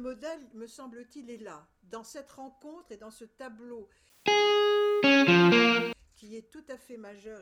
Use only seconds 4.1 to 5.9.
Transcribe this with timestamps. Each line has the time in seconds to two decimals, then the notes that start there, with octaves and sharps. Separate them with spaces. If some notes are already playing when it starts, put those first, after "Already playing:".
4.28 G#4
5.04 C#4
5.28 F3
5.52 A#3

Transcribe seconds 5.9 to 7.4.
qui est tout à fait majeur